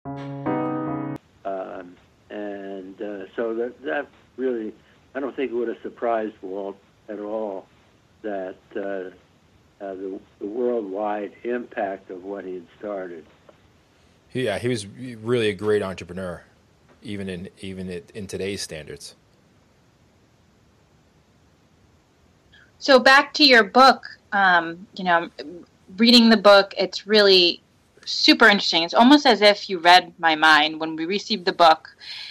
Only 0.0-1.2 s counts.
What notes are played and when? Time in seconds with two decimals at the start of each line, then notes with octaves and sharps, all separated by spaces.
0.05 C#3
0.46 G3 B3 D#4
0.87 C#3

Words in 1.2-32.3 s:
Um, and uh, so that that really, I don't think it would have surprised Walt at all that uh, uh, the, the worldwide impact of what he had started. Yeah, he was really a great entrepreneur, even in even in, in today's standards. So back to your book, um, you know, reading the book, it's really super interesting. It's almost as if you read my mind when we received the book.